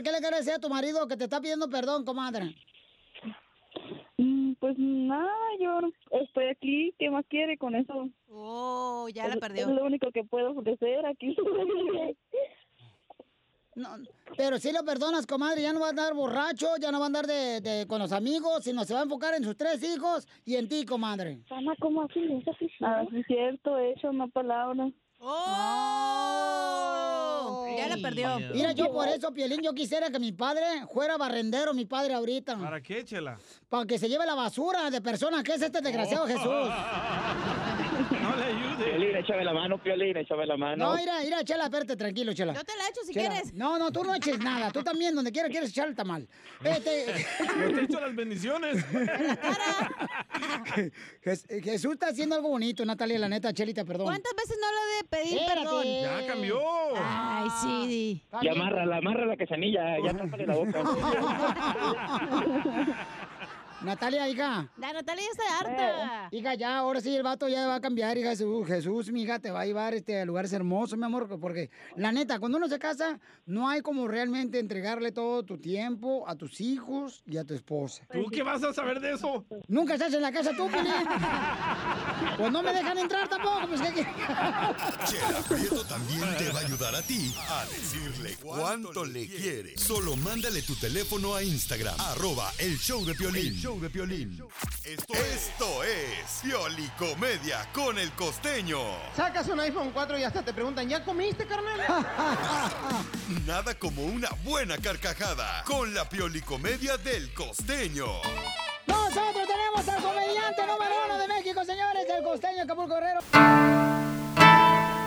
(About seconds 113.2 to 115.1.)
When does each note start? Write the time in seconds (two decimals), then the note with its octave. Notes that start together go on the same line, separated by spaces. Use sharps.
113.33 D3 A3 D4
114.37 E3 A3 E4 A4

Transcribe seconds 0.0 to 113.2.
¿qué le quieres decir a tu marido que te está pidiendo perdón, comadre? Pues nada, yo estoy aquí, ¿qué más quiere con eso? Oh, ya la perdió. Es lo único que puedo ofrecer aquí. No, pero si lo perdonas, comadre, ya no va a andar borracho, ya no va a andar de, de- con los amigos, sino se va a enfocar en sus tres hijos y en ti, comadre. Ana, ¿cómo así? Ah, sí es cierto, he hecho una palabra. ¡Oh! Ya la perdió. Mira, yo por eso, Pielín, yo quisiera que mi padre fuera barrendero, mi padre ahorita. ¿Para qué, Chela? Para que se lleve la basura de personas que es este desgraciado Oh. Jesús. No le ayude. Piolín, échame la mano, Piolín, échame la mano. No, mira, mira, Chela, espérate, tranquilo, Chela. Yo te la echo si Chela, quieres. No, no, tú no eches nada. Tú también, donde quiera quieres echar el tamal. Vete. Yo te echo las bendiciones. Jes- Jesús está haciendo algo bonito, Natalia, la neta, Chelita, perdón. ¿Cuántas veces no le de pedir Espérate. perdón? Ya cambió. Ay, sí. Y amárrala, amarra la quesanilla, ya tápale la boca. Natalia, hija. La Natalia ya está harta. Hija, ya, ahora sí el vato ya va a cambiar, hija. Jesús, Jesús, mi hija, te va a llevar este, a lugares hermosos, mi amor, porque la neta, cuando uno se casa, no hay como realmente entregarle todo tu tiempo a tus hijos y a tu esposa. ¿Tú qué vas a saber de eso? Nunca estás en la casa tú, Pelín. Pues no me dejan entrar tampoco, pues ¿qué, qué? Chela Prieto también te va a ayudar a ti a decirle cuánto le quiere. Solo mándale tu teléfono a Instagram, arroba el show de Piolín. Show de Piolín. Esto, esto es Piolicomedia con el costeño. Sacas un iPhone 4 y hasta te preguntan, ¿ya comiste, carnal? Nada como una buena carcajada con la Piolicomedia del costeño. Tenemos al comediante número uno de México, señores, el costeño Acapulco Guerrero,